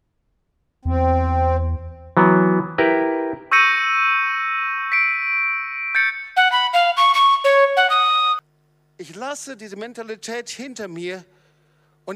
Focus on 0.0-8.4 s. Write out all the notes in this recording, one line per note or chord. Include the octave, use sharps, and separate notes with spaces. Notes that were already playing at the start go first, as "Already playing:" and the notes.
E2 C4
E3 F#3 B3
E4 G4 A#4 B4
C#6 E6 G6 A#6 C#7 D#7
B6 C#7 D7
G6 A6 C#7
F#5
B5
F5
C#6
C#6
C#5
F#5
D#6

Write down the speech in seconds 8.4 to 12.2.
Ich lasse diese Mentalität hinter mir und